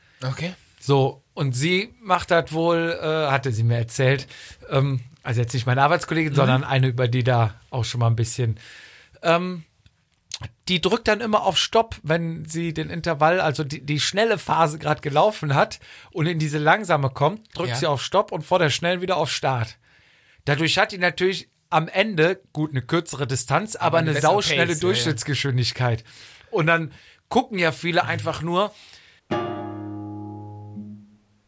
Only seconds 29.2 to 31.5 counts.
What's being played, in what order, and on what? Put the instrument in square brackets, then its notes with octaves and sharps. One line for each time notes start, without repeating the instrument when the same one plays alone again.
[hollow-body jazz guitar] G#2 F4 D5 G#5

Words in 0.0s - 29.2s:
Okay. So, und sie macht das wohl, äh, hatte sie mir erzählt, ähm, also jetzt nicht meine Arbeitskollegin, sondern eine, über die da auch schon mal ein bisschen, ähm, die drückt dann immer auf Stopp, wenn sie den Intervall, also die, die schnelle Phase gerade gelaufen hat und in diese langsame kommt, drückt Ja. sie auf Stopp und vor der schnellen wieder auf Start. Dadurch hat die natürlich am Ende, gut, eine kürzere Distanz, aber, eine eine bessere sauschnelle Pace, ja, ja. Durchschnittsgeschwindigkeit. Und dann gucken ja viele einfach nur,